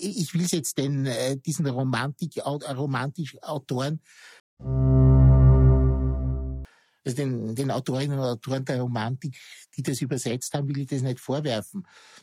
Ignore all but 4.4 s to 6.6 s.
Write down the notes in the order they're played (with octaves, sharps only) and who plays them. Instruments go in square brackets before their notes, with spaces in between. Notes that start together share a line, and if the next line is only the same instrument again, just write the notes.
[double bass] C2 C3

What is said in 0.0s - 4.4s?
ich will jetzt den, äh, diesen Romantik, romantisch Autoren,